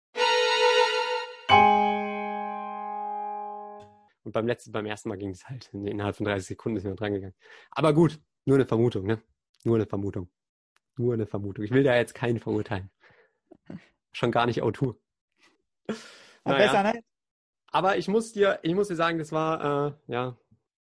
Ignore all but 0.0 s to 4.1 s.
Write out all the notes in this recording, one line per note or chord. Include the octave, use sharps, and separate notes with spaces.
A4 B4 A#5 F6
G#3 G5 G#5 C6 C#7 F#7